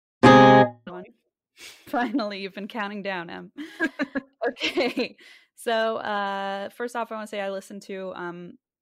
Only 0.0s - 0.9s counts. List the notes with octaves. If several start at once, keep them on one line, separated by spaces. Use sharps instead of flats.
C3 G#3 G#4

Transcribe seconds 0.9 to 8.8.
Finally. Finally, you've been counting down, Em. okay. So, uh, first off, I want to say I listened to um,